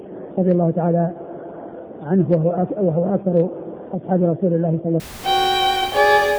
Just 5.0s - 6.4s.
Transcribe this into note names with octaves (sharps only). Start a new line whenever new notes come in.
F#4 G5
G#4 D5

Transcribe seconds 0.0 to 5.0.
رضي الله تعالى عنه وهو وهو أكثر أصحاب رسول الله صلى الله